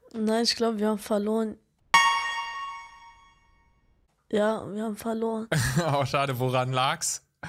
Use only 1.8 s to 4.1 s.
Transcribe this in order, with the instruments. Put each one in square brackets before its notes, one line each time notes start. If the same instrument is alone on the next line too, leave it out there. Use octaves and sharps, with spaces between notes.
[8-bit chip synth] A#5 C#6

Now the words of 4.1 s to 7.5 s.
Ja, wir haben verloren. oh, schade, woran lag's?